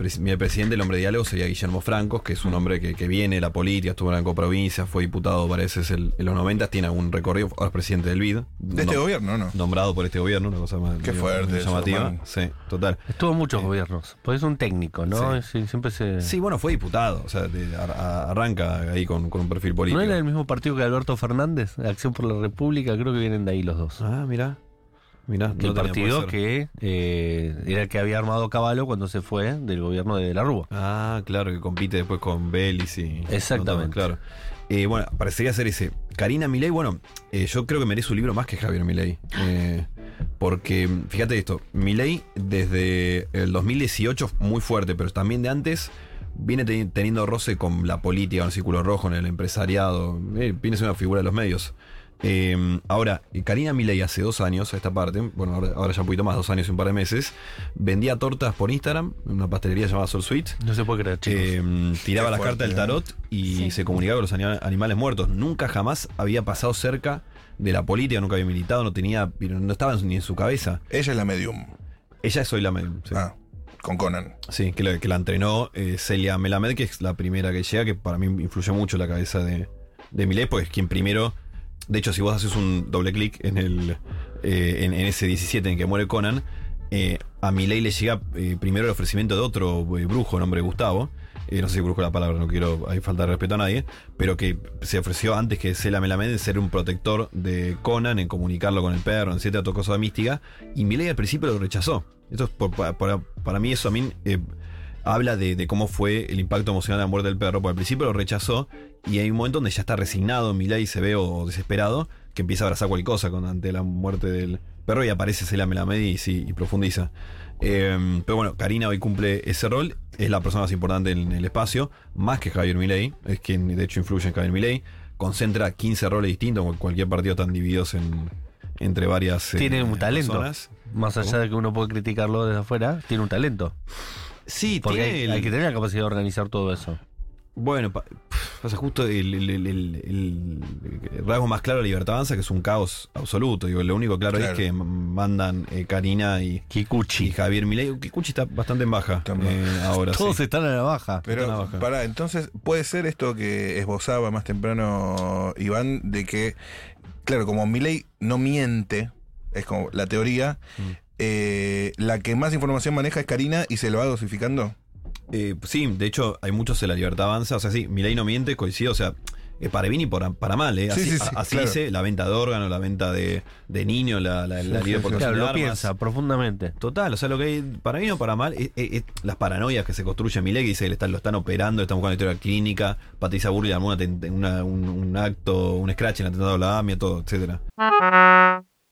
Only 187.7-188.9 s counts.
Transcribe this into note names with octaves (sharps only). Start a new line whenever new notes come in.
A3
G#4
F#3
F#3